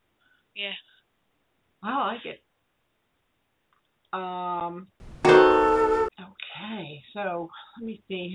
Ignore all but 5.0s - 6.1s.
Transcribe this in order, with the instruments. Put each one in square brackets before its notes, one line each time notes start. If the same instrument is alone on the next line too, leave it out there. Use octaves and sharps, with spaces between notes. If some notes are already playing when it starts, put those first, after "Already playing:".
[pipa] D#3 B3 [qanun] F#4 C5 [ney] A4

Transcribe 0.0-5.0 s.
Yeah. I like it. Um.